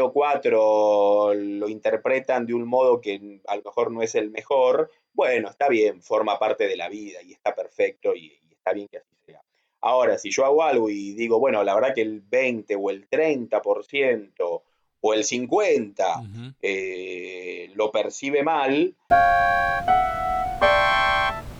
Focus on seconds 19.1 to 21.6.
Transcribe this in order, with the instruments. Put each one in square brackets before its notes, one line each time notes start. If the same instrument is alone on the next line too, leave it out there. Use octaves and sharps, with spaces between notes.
[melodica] C#5 G5 [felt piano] F5
[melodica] E5 [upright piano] F#5
[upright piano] D5 [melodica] E5 A5 [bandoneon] G5 C6 C#6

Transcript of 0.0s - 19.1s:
o cuatro lo interpretan de un modo que a lo mejor no es el mejor, bueno, está bien, forma parte de la vida y está perfecto y, está bien que así sea. Ahora, si yo hago algo y digo, bueno, la verdad que el 20 o el 30% o el 50% eh, lo percibe mal